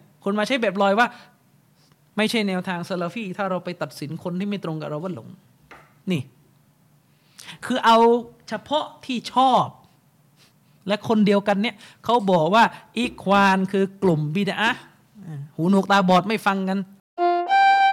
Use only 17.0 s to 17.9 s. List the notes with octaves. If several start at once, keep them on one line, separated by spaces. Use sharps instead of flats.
F4
G5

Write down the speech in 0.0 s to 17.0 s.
คุณมาใช้แบบลอยว่าไม่ใช่แนวทางซาลาฟีถ้าเราไปตัดสินคนที่ไม่ตรงกับเราว่าหลงนี่คือเอาเฉพาะที่ชอบและคนเดียวกันเนี่ยเขาบอกว่าอีควานคือกลุ่มบิดาหูหนวกตาบอดไม่ฟังกัน